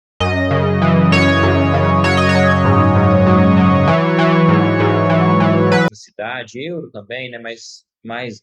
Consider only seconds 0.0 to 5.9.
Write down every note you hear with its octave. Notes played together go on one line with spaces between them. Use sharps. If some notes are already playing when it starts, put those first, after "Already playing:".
F#2 D#5
C#3
E3
F#2 C#5
F#2
C#3
F#3 C#5
D#5
C#5
F#3
G#2
G#2
F#3
F#3
E3
E3
G#2
G#2
E3
E3
F#3 B4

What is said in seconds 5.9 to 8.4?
na cidade, euro também, né, mas mais